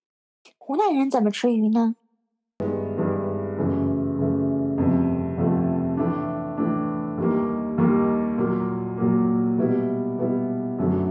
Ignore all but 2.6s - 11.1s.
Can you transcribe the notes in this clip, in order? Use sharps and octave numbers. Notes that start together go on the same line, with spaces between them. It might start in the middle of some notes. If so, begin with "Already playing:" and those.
Already playing: G2 D#3 G#3 B3 E4
G2 D#3 G#3 B3 E4
F#2 C#3 E3 A3
F#2 C#3 E3 A3
G1 F2 C3 F3 A3
G1 F2 C3 F3 A3
A2 E3 A3 D4
A2 E3 A3 D4
D#2 D#3 G3 A#3
D#2 D#3 G3 A#3
A#2 F#3 A#3
A#2 F#3 A#3
B2 G3 B3 E4
B2 G3 B3 E4
F#2 D3 F#3 A3 D4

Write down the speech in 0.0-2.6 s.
湖南人怎么吃鱼呢？